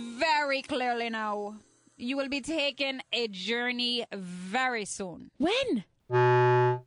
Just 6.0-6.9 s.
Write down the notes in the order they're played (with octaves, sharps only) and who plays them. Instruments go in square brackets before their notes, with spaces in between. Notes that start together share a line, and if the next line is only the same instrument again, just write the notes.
[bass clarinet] B2